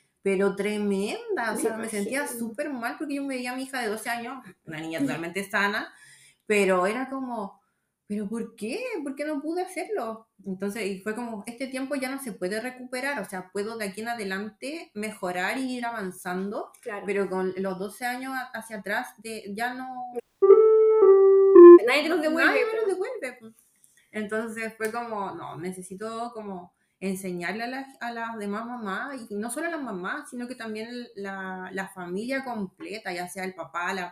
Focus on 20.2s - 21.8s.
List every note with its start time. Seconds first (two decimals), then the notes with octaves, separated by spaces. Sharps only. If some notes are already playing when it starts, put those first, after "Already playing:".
20.42 G4
20.50 A4
21.02 G4
21.55 F4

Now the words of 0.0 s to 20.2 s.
pero tremenda, o sea, me sentía súper mal porque yo me veía a mi hija de 12 años, una niña totalmente sana, pero era como, ¿pero por qué? ¿Por qué no pude hacerlo? Entonces, y fue como, este tiempo ya no se puede recuperar, o sea, puedo de aquí en adelante mejorar y ir avanzando, claro. pero con los 12 años hacia atrás de, ya no...